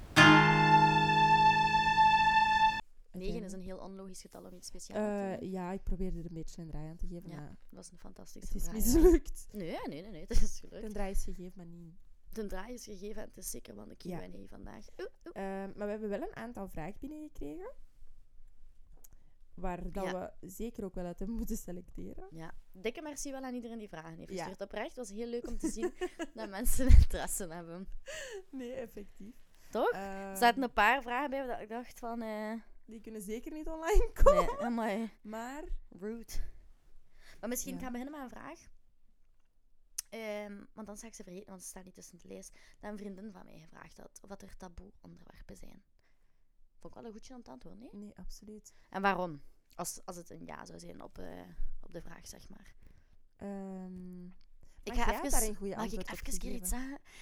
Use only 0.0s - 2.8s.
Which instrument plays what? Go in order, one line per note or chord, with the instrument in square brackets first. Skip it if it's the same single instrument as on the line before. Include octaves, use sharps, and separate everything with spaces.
[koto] D#3 G#3 F4 [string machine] A5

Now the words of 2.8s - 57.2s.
Het 9 zijn- is een heel onlogisch getal om iets speciaals te Eh, doen. ja, ik probeerde er een beetje een draai aan te geven, Ja, maar Dat is een fantastische het is draai, mislukt. Nee, nee, nee, nee, het is gelukt. Een draai is gegeven, maar niet. De draai is gegeven en het is zeker wel een Q&A Ja. vandaag. Oeh, oeh. Eh, maar we hebben wel een aantal vragen binnengekregen. Waar dat Ja. we zeker ook wel uit hebben moeten selecteren. Ja, dikke merci wel aan iedereen die vragen heeft Ja. gestuurd. Oprecht, het was heel leuk om te zien dat mensen interesse hebben. Nee, effectief. Toch? Eh, Er zaten een paar vragen bij dat ik dacht van... eh Die kunnen zeker niet online komen. nee, amai, Maar rude. Maar misschien Ja. gaan we beginnen met een vraag. Ehm, want dan zou ik ze vergeten, want ze staan niet tussen het lees. Dat een vriendin van mij gevraagd had of dat er taboe onderwerpen zijn. Vond ik wel een goedje om te antwoorden, nee? nee, absoluut. En waarom? Als, als het een ja zou zijn op, eh, op de vraag, zeg maar. Ehm, Ik Mag ga even, daar een goede mag ik antwoord even keer iets zeggen?